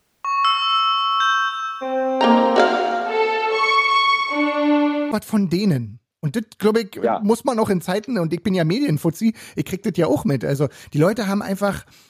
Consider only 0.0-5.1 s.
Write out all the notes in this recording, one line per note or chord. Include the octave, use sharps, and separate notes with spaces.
C#6
E6
G6
C4
A#3 D#4 A#5
F#4 E5 F5
A4
C#6
C#6
D4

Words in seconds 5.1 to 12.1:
was von denen. Und das, glaube ich, ja. muss man auch in Zeiten, und ich bin ja Medienfuzzi, ich krieg das ja auch mit. Also die Leute haben einfach